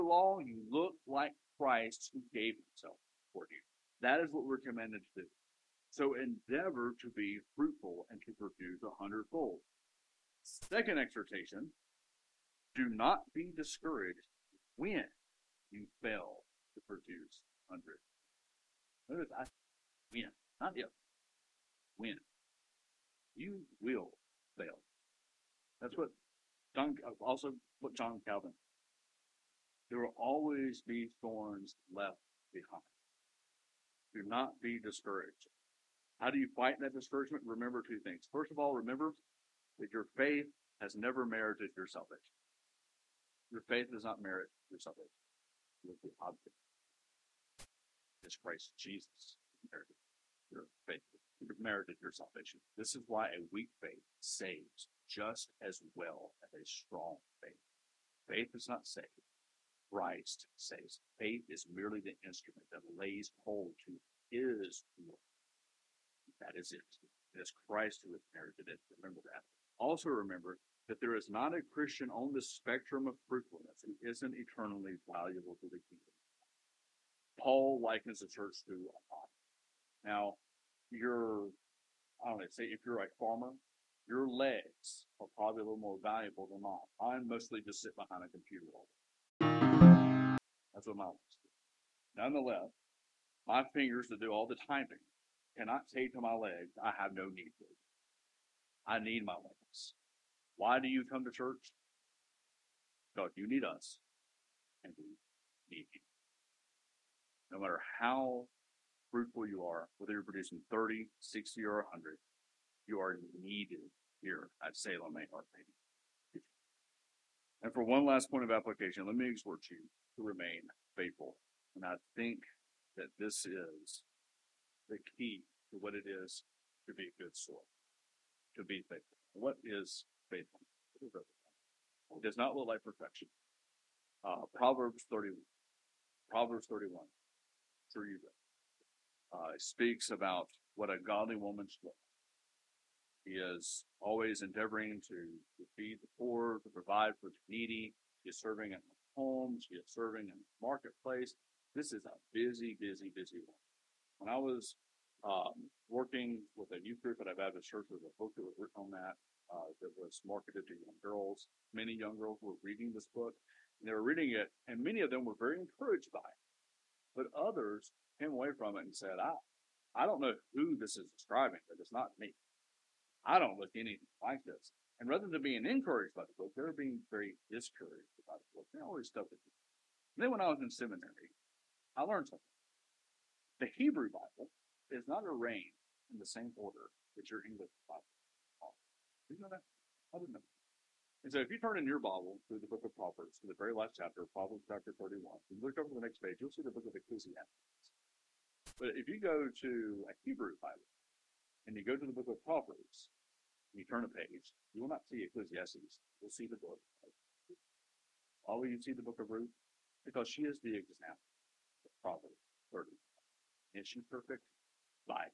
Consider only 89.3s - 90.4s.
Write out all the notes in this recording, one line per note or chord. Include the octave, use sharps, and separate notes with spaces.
A#2 D#3
G#2 C3
D#3
G#2 C3 F3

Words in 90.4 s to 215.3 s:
That's what my legs do. Nonetheless, my fingers that do all the typing cannot say to my legs, I have no need for you. I need my legs. Why do you come to church? God, you need us and we need you. No matter how fruitful you are, whether you're producing 30, 60, or 100, you are needed here at Salem A. And for one last point of application, let me exhort you to remain faithful. And I think that this is the key to what it is to be a good soil, to be faithful. What is faithfulness? It does not look like perfection. Uh, Proverbs 31. Proverbs 31. Sure you read. Uh, speaks about what a godly woman look. He is always endeavoring to, to feed the poor, to provide for the needy. She is serving in the home. She is serving in the marketplace. This is a busy, busy, busy one. When I was um, working with a youth group at a Baptist church, there was a book that was written on that uh, that was marketed to young girls. Many young girls were reading this book, and they were reading it, and many of them were very encouraged by it. But others came away from it and said, "I, I don't know who this is describing, but it's not me. I don't look anything like this." And rather than being encouraged by the book, they were being very discouraged by the book. They always stuck with it. And then when I was in seminary, I learned something. The Hebrew Bible is not arranged in the same order that your English Bible. Did you know that? I didn't know. And so if you turn in your Bible to the book of Proverbs, to the very last chapter, Proverbs chapter 31, you look over the next page, you'll see the book of Ecclesiastes. But if you go to a Hebrew Bible and you go to the book of Proverbs, and you turn a page, you will not see Ecclesiastes. You'll see the book. All you see the book of Ruth? Because she is the example of Proverbs 30. Is she perfect? By